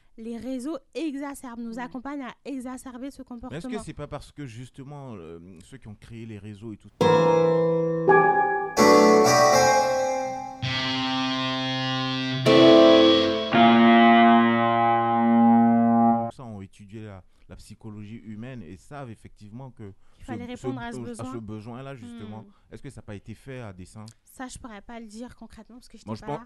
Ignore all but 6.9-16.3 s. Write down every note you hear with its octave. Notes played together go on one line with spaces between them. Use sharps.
E3 A#4 C5
G4 G#5 D6
F#3 A3 B3 D4 E4 F#4
E4 F#4 G4 D5 D#5
C4 C5 G#5
C3
A3 C4 E4 B4 D5 E5
A#2 F4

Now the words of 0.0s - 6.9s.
Les réseaux exacerbent, nous Ouais. accompagnent à exacerber ce Mais est-ce comportement. que c'est pas parce que justement euh, ceux qui ont créé les réseaux et tout